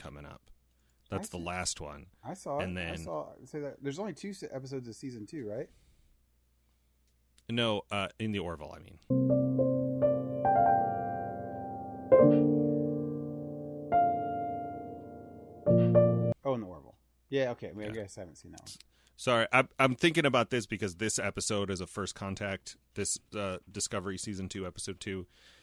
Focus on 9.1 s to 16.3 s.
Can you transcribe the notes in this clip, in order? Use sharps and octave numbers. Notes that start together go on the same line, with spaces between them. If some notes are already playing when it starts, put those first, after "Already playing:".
Already playing: C3 G3 A#3 C5
D5
C5
D5
G5
F5
G5
C5
D3 A#3 D5
F5
A#2 F3 A#3 D5
D5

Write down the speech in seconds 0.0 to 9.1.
coming up. That's the see. last one. I saw. And it. I then- saw. Say that there's only two episodes of season two, right? No, uh in the Orville, I mean.